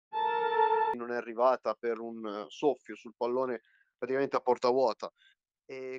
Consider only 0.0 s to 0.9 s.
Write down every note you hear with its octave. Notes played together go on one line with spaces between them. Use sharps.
A4 A#4 A5